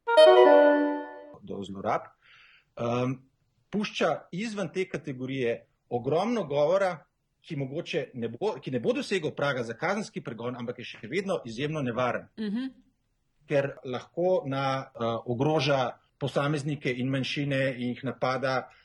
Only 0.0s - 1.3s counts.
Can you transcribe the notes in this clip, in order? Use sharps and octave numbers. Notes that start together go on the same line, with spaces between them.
A#4
D#5
F#4
B4
D4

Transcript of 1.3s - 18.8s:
do zlorab. Um, pušča izven te kategorije ogromno govora, ki, ne bo, ki ne bo dosegel praga za kazenski pregon, ampak je še vedno izjemno nevaren, uh mhm. -huh. ker lahko na, uh, ogroža posameznike in manjšine in jih napada